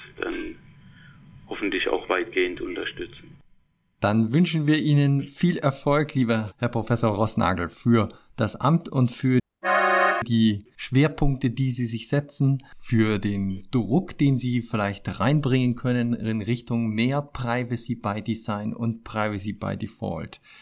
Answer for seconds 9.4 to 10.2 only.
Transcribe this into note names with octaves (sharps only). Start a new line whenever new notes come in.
G3 F4 F#4 C#5 D#5